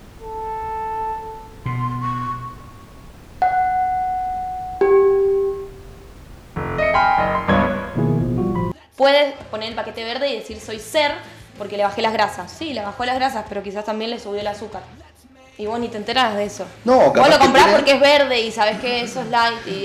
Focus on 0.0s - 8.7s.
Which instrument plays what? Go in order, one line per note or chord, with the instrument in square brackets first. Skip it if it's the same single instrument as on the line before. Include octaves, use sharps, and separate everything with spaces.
[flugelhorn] A4
[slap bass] B2 [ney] C6
[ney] C#6
[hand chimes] F#5
G4
[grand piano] F1
D#5 E5 C#7
G5 G#5 B5 C6 F6
F#1 D#5
C6
C#2 G2 B3 C#5 G#6
[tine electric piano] B2 D#3 F3 A#3 E4 G#4
A1 B2 F3
G3 F4 F#4
A1 F3 B5 C6